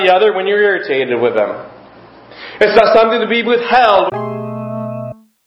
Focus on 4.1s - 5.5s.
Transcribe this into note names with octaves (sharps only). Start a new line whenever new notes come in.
B2 A3 G4 G#4 D#5 E5 C6